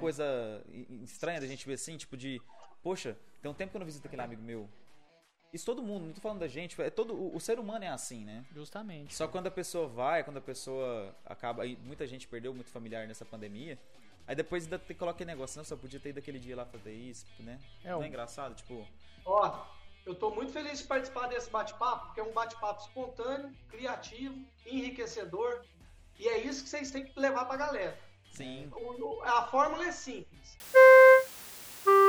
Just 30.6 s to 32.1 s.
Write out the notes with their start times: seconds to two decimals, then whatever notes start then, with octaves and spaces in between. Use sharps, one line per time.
30.76 C5
31.87 G4